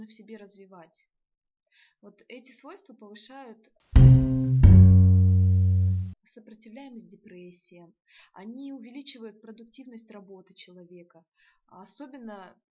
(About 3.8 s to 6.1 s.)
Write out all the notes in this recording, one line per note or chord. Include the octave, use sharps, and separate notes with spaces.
C3
F#2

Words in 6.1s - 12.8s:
сопротивляемость депрессиям, они увеличивают продуктивность работы человека, особенно